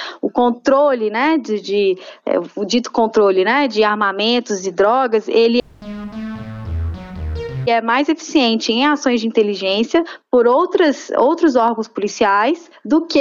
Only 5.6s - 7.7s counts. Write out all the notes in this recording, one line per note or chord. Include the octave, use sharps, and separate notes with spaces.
G#3
A3
A2
E2
F#3
D#2
A#4
C3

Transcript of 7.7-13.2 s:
é mais eficiente em ações de inteligência por outras, outros órgãos policiais do que